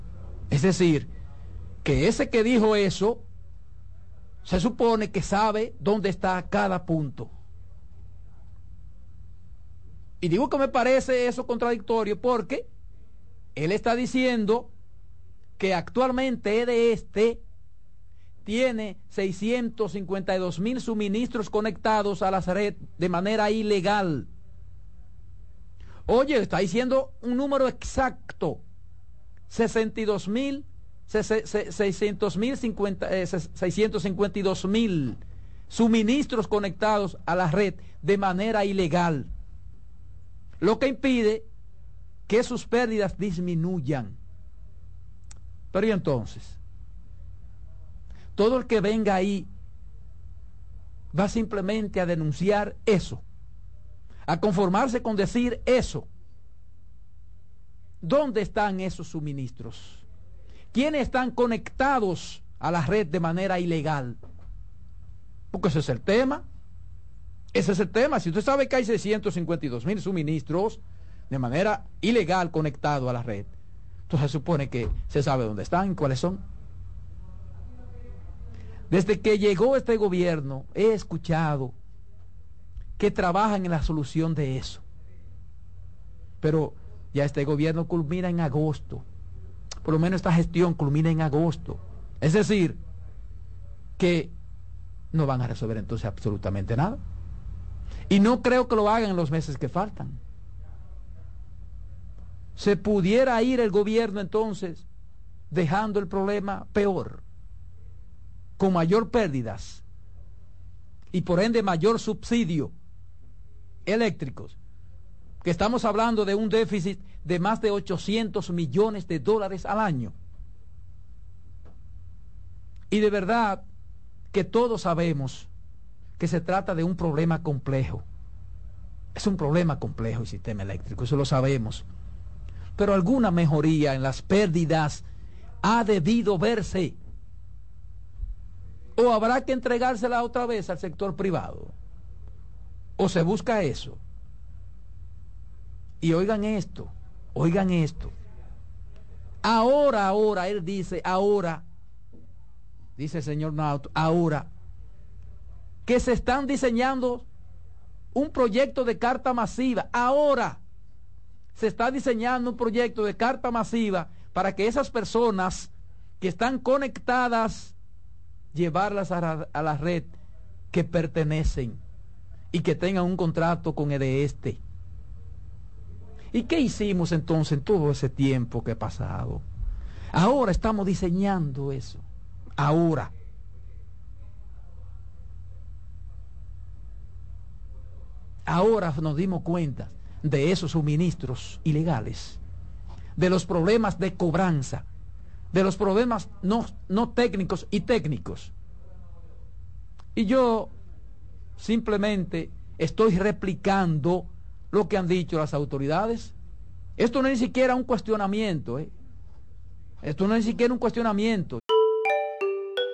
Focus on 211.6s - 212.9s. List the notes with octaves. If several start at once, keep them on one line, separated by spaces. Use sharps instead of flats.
A4 B5
D5 G5
G4
B4